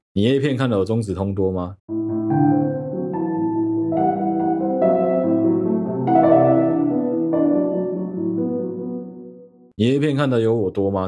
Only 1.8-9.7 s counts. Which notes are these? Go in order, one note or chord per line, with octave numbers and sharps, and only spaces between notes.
A2
A2
D3 G5
C4
C4
F#3
E3 A5
A2
A2
E3
E5
G3 F#5
E3
G3 F#5
C4
F#3 E5
C4
A2
F#3
A3
C3
E3 F#5
E5
D5
C3 E5
E3
D4
B3
E3
D4 D5
F#3
F#3
F#3
A2
B3
F#3
B3